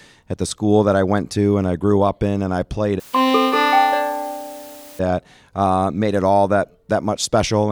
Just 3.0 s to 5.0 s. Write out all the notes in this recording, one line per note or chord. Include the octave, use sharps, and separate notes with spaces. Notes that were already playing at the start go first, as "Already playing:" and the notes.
C4 C6
A4
D4 A4
G5
D5